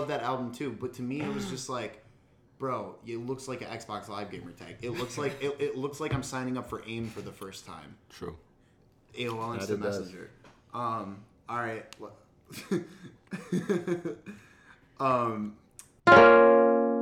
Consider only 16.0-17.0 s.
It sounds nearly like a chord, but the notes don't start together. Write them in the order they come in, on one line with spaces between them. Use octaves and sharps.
F4 C#4 A#3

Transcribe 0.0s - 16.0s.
love that album too, but to me it was just like, bro, it looks like an Xbox Live gamer tag. It looks like it, it looks like I'm signing up for AIM for the first time. True. AOL That Instant. Messenger. Um, all right. um,